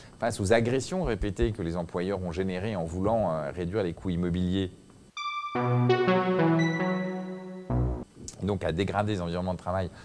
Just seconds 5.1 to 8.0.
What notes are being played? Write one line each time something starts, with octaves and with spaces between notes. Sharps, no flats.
D6
B2
F#4
F#3
E3
B6
F#3
B1